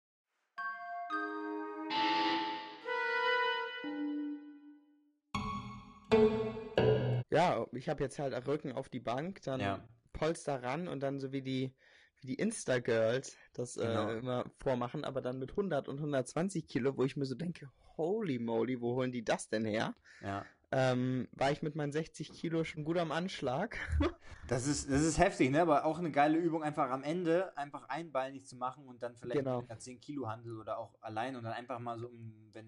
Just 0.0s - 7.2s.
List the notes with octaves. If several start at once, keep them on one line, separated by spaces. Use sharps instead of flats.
F5 C#6 G6
D#4 G#4 D#6 G6
E3 C4 A5
A#4 B4
D4
C#6
A3
B1